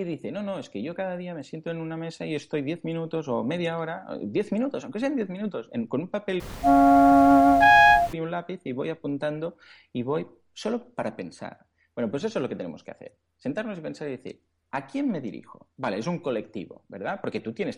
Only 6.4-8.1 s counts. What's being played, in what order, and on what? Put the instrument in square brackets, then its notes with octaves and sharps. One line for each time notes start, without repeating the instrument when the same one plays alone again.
[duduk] C#4 [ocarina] F5
[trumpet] G#5